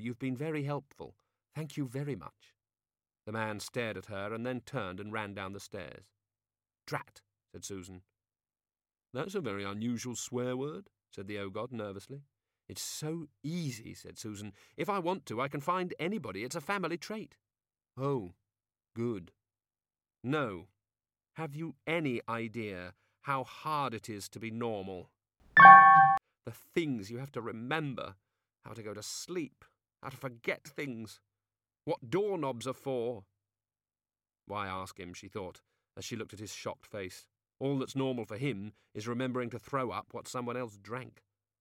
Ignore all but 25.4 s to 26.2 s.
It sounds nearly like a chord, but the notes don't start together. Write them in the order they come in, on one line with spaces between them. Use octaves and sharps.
A6 C#6 G6 G5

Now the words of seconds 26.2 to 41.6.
The things you have to remember, how to go to sleep, how to forget things, what doorknobs are for. Why ask him, she thought, as she looked at his shocked face. All that's normal for him is remembering to throw up what someone else drank.